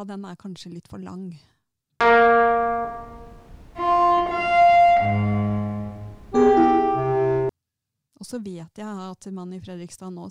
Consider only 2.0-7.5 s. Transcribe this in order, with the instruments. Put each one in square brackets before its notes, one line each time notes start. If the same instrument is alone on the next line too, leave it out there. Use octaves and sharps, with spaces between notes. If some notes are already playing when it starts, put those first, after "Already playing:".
[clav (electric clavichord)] A#3
[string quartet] F4
F5
G#2
[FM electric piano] B3 G#4 [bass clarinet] G4
[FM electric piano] E4
[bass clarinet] C3